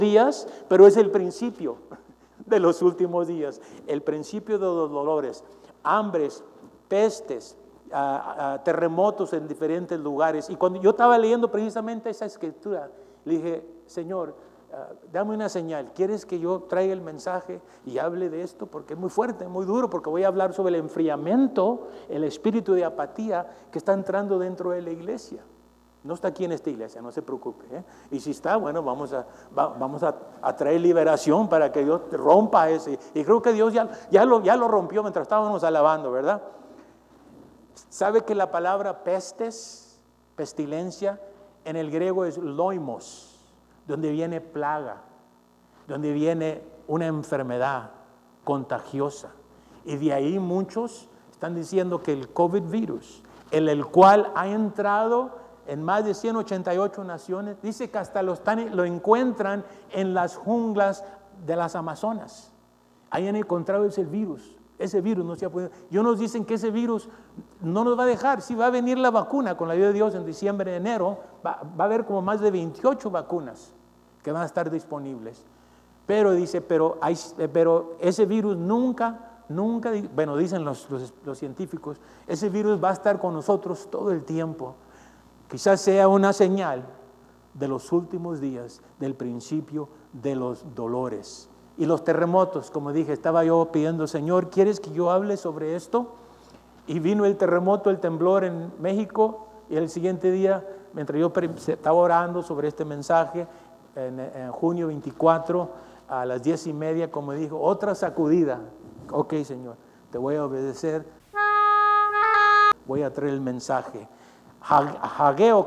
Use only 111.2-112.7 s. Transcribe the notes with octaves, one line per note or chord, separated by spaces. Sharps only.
G#4
G#4
A4
G#4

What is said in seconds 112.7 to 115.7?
voy a traer el mensaje. Hageo